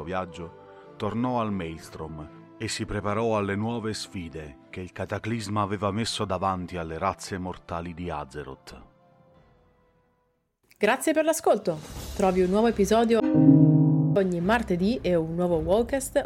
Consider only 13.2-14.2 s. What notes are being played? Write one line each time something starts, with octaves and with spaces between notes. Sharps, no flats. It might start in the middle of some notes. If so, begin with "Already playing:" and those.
Already playing: C4 D#4
C3 D#3
C#3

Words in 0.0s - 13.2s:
viaggio, tornò al Maelstrom e si preparò alle nuove sfide che il cataclisma aveva messo davanti alle razze mortali di Azeroth. Grazie per l'ascolto! Trovi un nuovo episodio